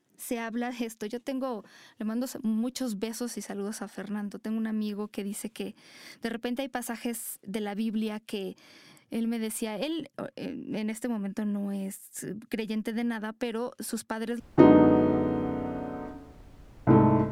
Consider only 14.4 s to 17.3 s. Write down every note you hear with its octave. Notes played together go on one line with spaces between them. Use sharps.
F#2 D3 F#3 G#3 B3 D#4
C2 G#2 A3